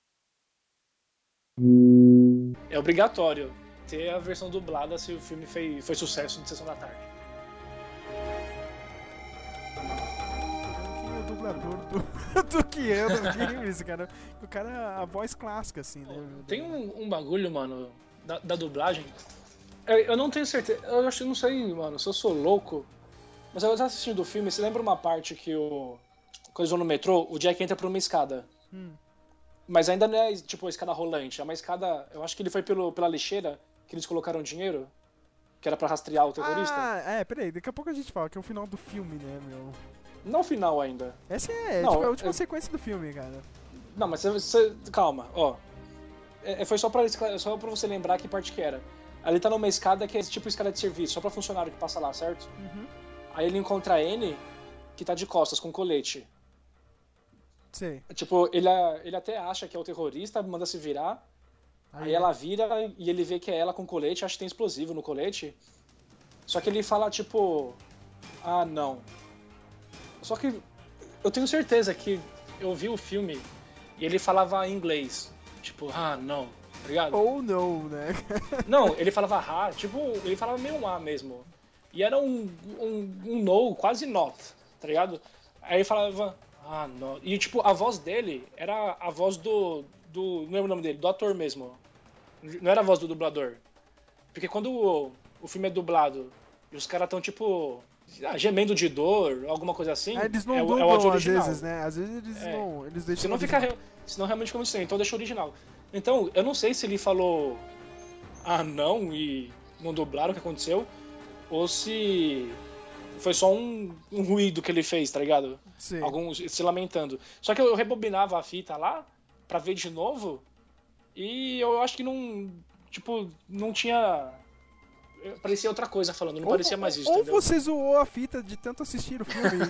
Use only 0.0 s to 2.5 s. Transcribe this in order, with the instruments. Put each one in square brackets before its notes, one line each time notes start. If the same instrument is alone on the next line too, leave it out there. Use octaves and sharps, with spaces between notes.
[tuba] B2